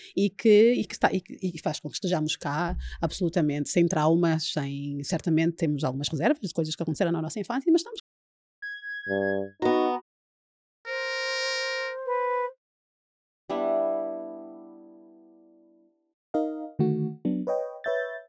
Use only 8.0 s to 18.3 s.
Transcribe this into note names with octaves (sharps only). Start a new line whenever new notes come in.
G#6
G2
B3 D#4 F#4 A#5
A#4 C5
B4
G3 B3 D4 E4
D#4 A#4 D#5 F5
D3 D#3 A3 F#4
F#3 B3 D4
B4 C#5 D#5 G5
B4 C#5 E5 G6 A6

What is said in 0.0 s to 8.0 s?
e que, e que, está, e, que- e faz com que estejamos cá absolutamente sem traumas, sem, certamente temos algumas reservas de coisas que aconteceram na nossa infância, mas estamos